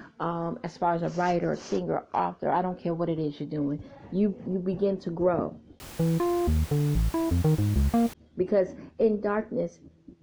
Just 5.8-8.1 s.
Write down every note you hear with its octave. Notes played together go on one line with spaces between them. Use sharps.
E3
F4
D#2
D3
A1
E4
F2
D#3
G#2
C#2
A#3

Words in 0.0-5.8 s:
um, as far as a writer, a singer, author, I don't care what it is you're doing, you you begin to grow,